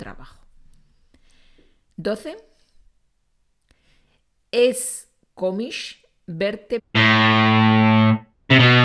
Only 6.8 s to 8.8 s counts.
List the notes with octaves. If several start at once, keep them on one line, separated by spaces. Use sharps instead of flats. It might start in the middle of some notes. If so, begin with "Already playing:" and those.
A2
C3
B2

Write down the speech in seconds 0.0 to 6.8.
trabajo. 12. Es komisch verte